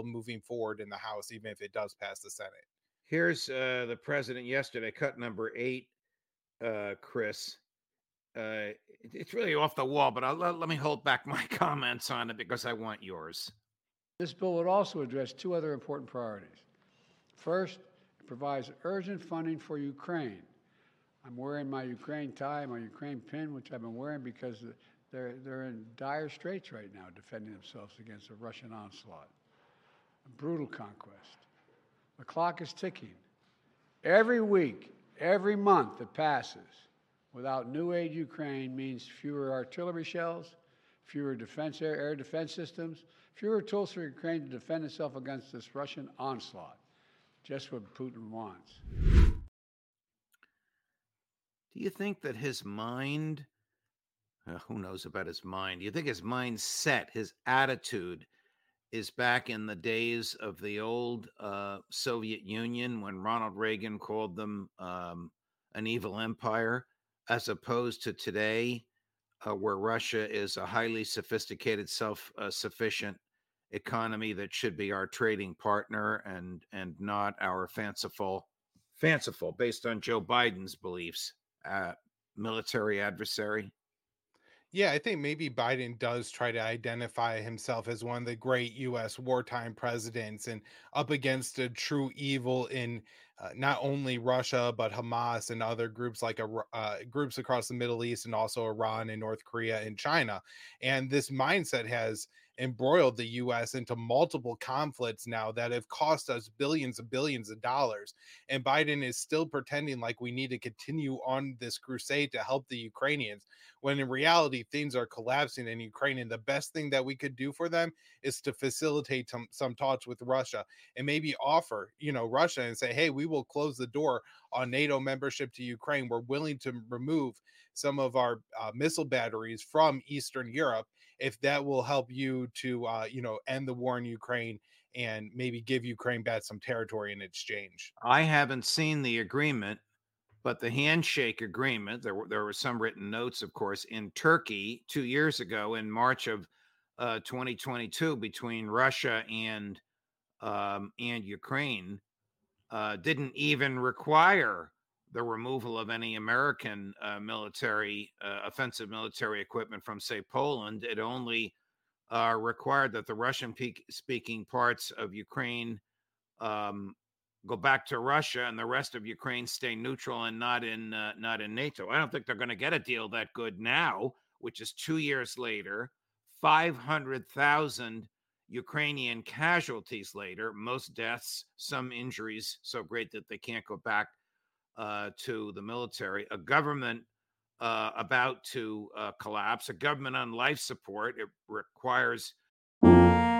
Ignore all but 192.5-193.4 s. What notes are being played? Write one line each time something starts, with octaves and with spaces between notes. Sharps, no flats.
F2 A#3